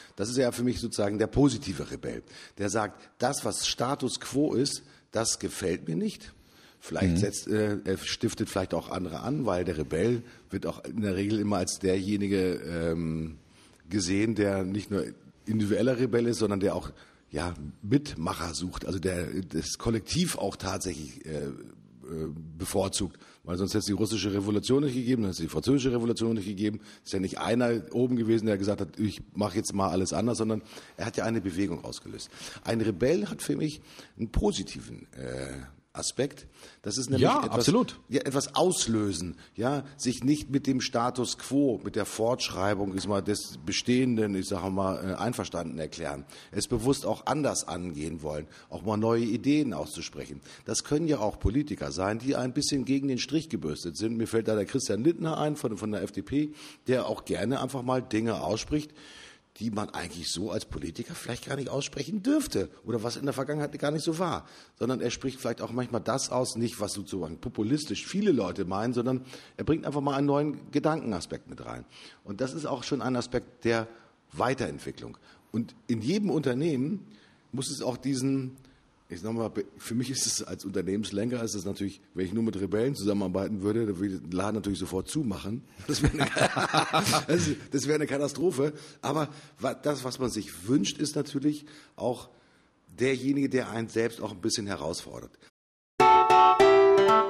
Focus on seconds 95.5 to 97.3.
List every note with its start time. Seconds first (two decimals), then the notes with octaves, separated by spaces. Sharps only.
96.00 F#4 A4
96.30 F#4 A4
96.60 E4 G4
96.97 G3
97.08 A3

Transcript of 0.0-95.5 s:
Das ist ja für mich sozusagen der positive Rebell, der sagt, das, was Status quo ist, das gefällt mir nicht Vielleicht mhm. setzt, äh, er stiftet vielleicht auch andere an, weil der Rebell wird auch in der Regel immer als derjenige ähm, gesehen, der nicht nur individueller Rebell ist, sondern der auch ja Mitmacher sucht, also der das Kollektiv auch tatsächlich äh bevorzugt, weil sonst hätte es die russische Revolution nicht gegeben, dann hätte es die französische Revolution nicht gegeben. Es ist ja nicht einer oben gewesen, der gesagt hat, ich mache jetzt mal alles anders, sondern er hat ja eine Bewegung ausgelöst. Ein Rebell hat für mich einen positiven äh, Aspekt. Das ist nämlich ja, etwas, absolut. Ja, etwas auslösen, ja, sich nicht mit dem Status quo, mit der Fortschreibung ist mal des Bestehenden, ich sage mal, äh, einverstanden erklären. Es bewusst auch anders angehen wollen, auch mal neue Ideen auszusprechen. Das können ja auch Politiker sein, die ein bisschen gegen den Strich gebürstet sind. Mir fällt da der Christian Lindner ein von, von der FDP, der auch gerne einfach mal Dinge ausspricht, die man eigentlich so als Politiker vielleicht gar nicht aussprechen dürfte oder was in der Vergangenheit gar nicht so war, sondern er spricht vielleicht auch manchmal das aus, nicht was sozusagen populistisch viele Leute meinen, sondern er bringt einfach mal einen neuen Gedankenaspekt mit rein. Und das ist auch schon ein Aspekt der Weiterentwicklung. Und in jedem Unternehmen muss es auch diesen ich sag mal, für mich ist es als Unternehmenslenker, ist es natürlich, wenn ich nur mit Rebellen zusammenarbeiten würde, dann würde ich den Laden natürlich sofort zumachen. Das wäre eine, das eine Katastrophe. Aber das, was man sich wünscht, ist natürlich auch derjenige, der einen selbst auch ein bisschen herausfordert.